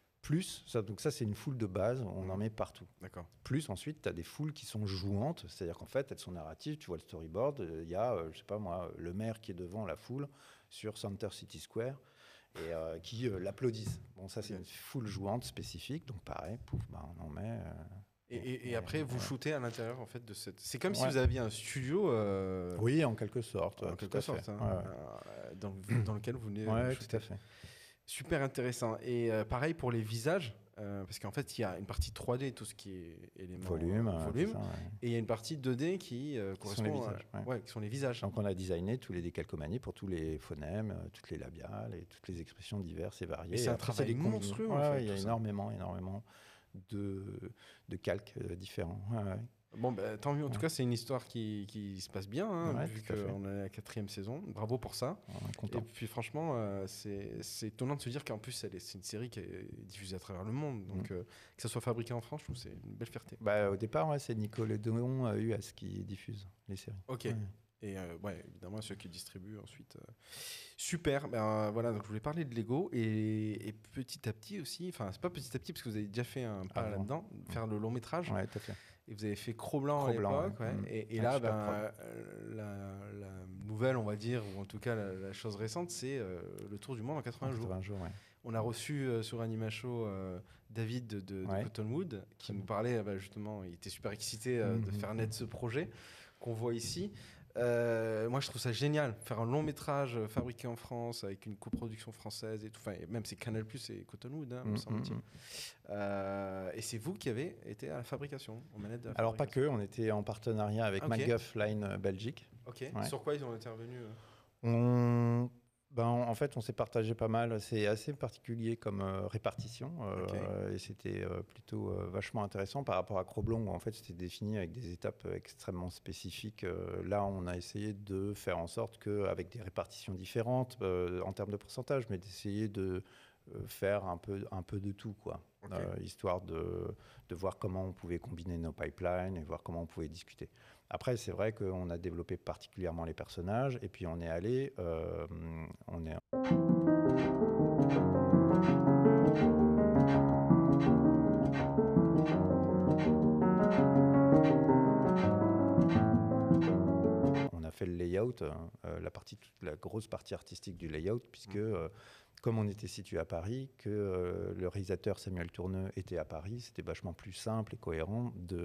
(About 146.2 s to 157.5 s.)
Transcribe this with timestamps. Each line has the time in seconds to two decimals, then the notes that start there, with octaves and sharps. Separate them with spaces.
146.33 C4
146.51 E3
146.69 E3
146.87 D#4
147.05 C3
147.23 C2
147.41 A3
147.59 D#3
147.78 C#3
147.96 F#2
148.15 C4
148.33 E3
148.50 F#3
148.68 C#3
148.87 C#3
149.05 A3
149.23 D#3
149.41 D#2
149.59 D#2
149.78 G#3
149.96 C#3
150.14 C#2
150.32 C#2
150.50 E3
150.68 C#3
150.86 D#2
151.05 D#4
151.24 G#3
151.41 C#3
151.59 C#2
151.78 A3
151.96 E3
152.14 D#3
152.32 F#2
152.50 C4
152.69 F#3
152.87 D#3
153.05 D#2
153.22 D#2
153.42 F#3
153.59 G#3
153.78 C#3
153.95 C#3
154.14 C#4
154.32 D#3
154.49 C3
154.69 C3
154.86 G#3
155.05 F#3
155.23 G#2
155.41 E4
155.59 C#4
155.78 E3
155.95 A2
156.13 A2
156.31 C4
156.50 E3
156.67 F#2
156.87 C#4
157.04 A3
157.23 C#3